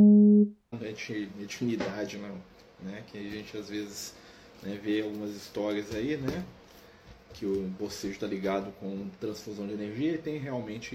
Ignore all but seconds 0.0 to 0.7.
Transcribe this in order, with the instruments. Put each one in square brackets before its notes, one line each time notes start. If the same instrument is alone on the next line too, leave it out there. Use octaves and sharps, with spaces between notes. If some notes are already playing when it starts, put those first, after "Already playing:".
Already playing: [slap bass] G#3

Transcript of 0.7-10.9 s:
Não é de mediunidade, não. Né? Que a gente às vezes né, vê algumas histórias aí, né? Que o bocejo está ligado com transfusão de energia, e tem realmente